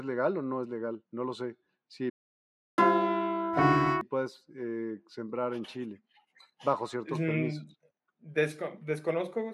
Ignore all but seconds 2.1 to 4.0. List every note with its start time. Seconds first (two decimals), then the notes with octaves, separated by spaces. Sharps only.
2.78 G3 E4 F4 C5
3.56 C#2 D3 D#3 F#4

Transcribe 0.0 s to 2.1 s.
legal o no es legal? No lo sé. Si